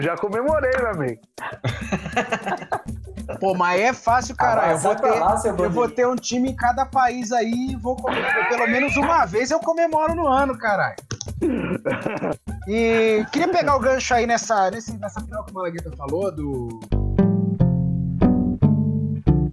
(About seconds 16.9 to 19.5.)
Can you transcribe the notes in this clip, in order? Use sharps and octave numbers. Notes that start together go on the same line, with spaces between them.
G1
A2 F3 G3
D#1 C3 F3
D#1 G2 F#3 B3
G2 D3 G#3 A3
C2 D3 F3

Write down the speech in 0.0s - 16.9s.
Já comemorei, meu amigo. Pô, mas é fácil, cara. Ah, eu, vou ter, lá, eu vou ter um time em cada país aí e vou comemorar. Pelo menos uma vez eu comemoro no ano, caralho. E queria pegar o gancho aí nessa, nessa, nessa final que o Malagueta falou, do,